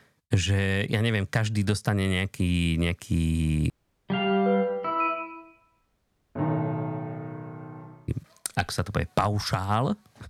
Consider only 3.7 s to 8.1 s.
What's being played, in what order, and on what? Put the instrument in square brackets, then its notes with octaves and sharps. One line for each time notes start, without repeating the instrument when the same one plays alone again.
[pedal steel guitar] G3 G4 F5
[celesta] B4
[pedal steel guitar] E4 [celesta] E6
[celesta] E6 D#7
[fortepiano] B1 A2 D#3